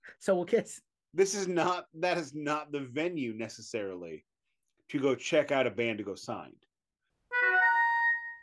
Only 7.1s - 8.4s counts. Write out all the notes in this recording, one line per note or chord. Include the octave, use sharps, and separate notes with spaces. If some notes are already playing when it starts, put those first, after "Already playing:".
B4
F#4
F#5
A#5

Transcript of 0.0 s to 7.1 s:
so we'll kiss this is not that is not the venue necessarily to go check out a band to go signed.